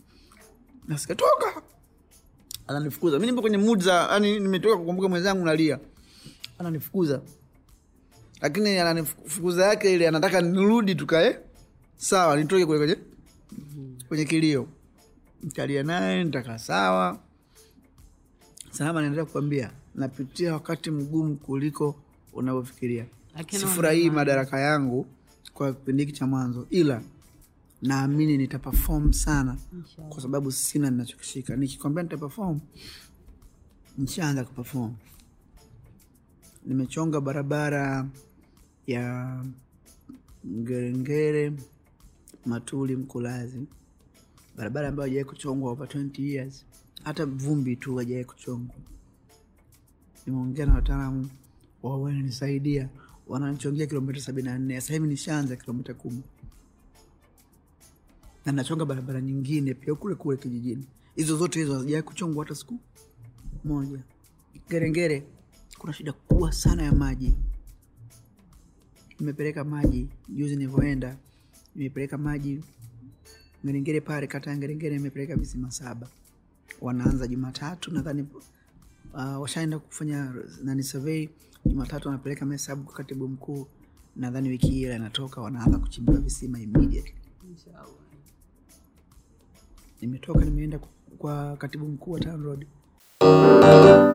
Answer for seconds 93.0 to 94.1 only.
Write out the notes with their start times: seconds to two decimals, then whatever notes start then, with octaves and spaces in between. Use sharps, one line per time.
93.21 F#2 D#3
93.42 G3 B3 D4
93.62 G2 D#3
93.72 F#2
93.83 G2 G3 B3 D4